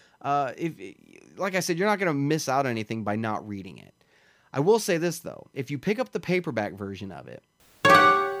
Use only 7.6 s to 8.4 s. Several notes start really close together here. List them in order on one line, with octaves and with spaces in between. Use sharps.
C#5 G4 F#5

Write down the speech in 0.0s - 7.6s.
uh, if like I said, you're not going to miss out on anything by not reading it. I will say this though: if you pick up the paperback version of it,